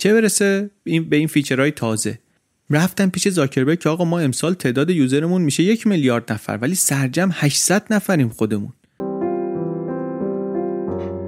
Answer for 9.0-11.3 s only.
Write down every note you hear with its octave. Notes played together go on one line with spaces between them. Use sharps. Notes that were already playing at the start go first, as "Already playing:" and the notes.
Already playing: E3 G3 C4
F4
E3
C4
G3
F4
F#2